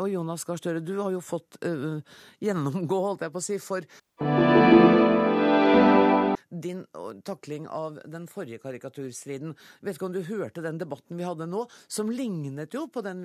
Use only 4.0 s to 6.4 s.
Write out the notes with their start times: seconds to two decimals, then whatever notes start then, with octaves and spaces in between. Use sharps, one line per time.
4.21 D3 B3 E4 B4 D5
4.38 D3 F3
4.55 F3 A3
4.72 F3 A3
5.23 D4 G4 B4 E5
5.74 G3 B3